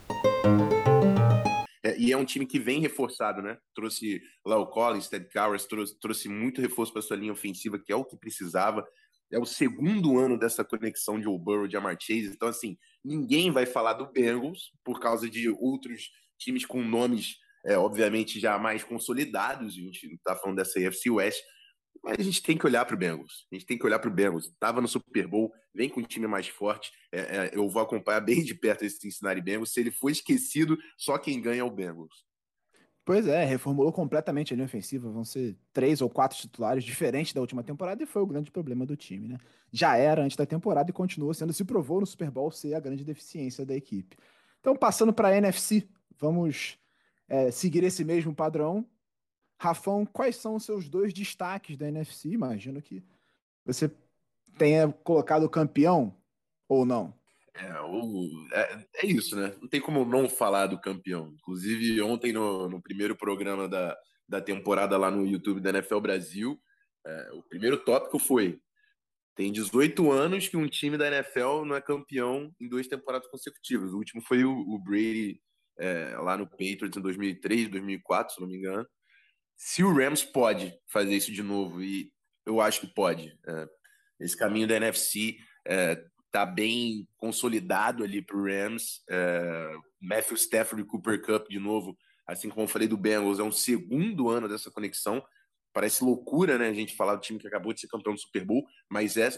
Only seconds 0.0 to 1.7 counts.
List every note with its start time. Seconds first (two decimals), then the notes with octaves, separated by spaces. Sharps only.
0.10 A#5
0.24 C5
0.44 G#2
0.59 D3
0.71 A4
0.85 C3
1.02 G3
1.16 A#2
1.30 D#5
1.45 G#5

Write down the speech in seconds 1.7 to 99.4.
é, e é um time que vem reforçado, né? Trouxe Léo Collins, Ted Cowers, trouxe, trouxe muito reforço para sua linha ofensiva, que é o que precisava é o segundo ano dessa conexão de Joe Burrow e Jamar Chase. Então, assim, ninguém vai falar do Bengals por causa de outros times com nomes, é, obviamente, já mais consolidados. A gente não está falando dessa AFC West, mas a gente tem que olhar para o Bengals. A gente tem que olhar para o Bengals. Estava no Super Bowl, vem com um time mais forte. É, é, eu vou acompanhar bem de perto esse Cincinnati Bengals. Se ele for esquecido, só quem ganha é o Bengals. Pois é, reformulou completamente a linha ofensiva. Vão ser três ou quatro titulares, diferente da última temporada, e foi o grande problema do time, né? Já era antes da temporada e continua sendo, se provou no Super Bowl ser a grande deficiência da equipe. Então, passando para a NFC, vamos é, seguir esse mesmo padrão. Rafão, quais são os seus dois destaques da NFC? Imagino que você tenha colocado campeão ou não. É, o, é, é, isso, né? Não tem como não falar do campeão. Inclusive, ontem, no, no primeiro programa da, da temporada lá no YouTube da NFL Brasil, é, o primeiro tópico foi: tem 18 anos que um time da NFL não é campeão em duas temporadas consecutivas. O último foi o, o Brady é, lá no Patriots em 2003, 2004, se não me engano. Se o Rams pode fazer isso de novo, e eu acho que pode, é, esse caminho da NFC é, tá bem consolidado ali para o Rams. É, Matthew Stafford e Cooper Cup, de novo, assim como eu falei do Bengals, é um segundo ano dessa conexão. Parece loucura, né? A gente falar do time que acabou de ser campeão do Super Bowl, mas é